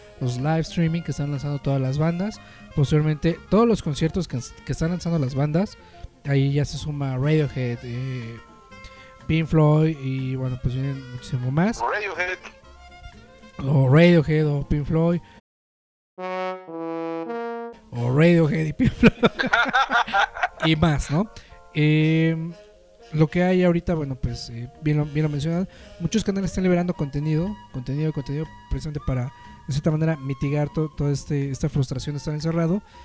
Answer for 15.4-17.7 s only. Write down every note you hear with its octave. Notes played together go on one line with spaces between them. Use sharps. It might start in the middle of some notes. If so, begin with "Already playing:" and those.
F#3
E3
A#3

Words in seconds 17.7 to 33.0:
O Radiohead y Pink Floyd. y más, ¿no? Eh, lo que hay ahorita, bueno, pues eh, bien, lo, bien lo. Muchos canales están liberando contenido, contenido, contenido, precisamente para, de cierta manera, mitigar to- toda este, esta frustración de estar encerrado.